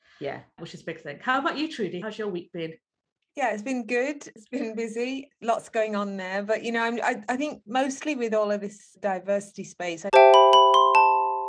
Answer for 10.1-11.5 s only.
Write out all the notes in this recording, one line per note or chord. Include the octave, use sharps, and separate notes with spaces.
G4 C5 E5 G5 A5
B5
B5
C6
A5